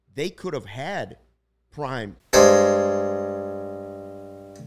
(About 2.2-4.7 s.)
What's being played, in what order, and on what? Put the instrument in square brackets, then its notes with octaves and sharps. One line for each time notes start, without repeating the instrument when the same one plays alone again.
[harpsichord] G2 G#3 C5 B5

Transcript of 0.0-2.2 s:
they could have had prime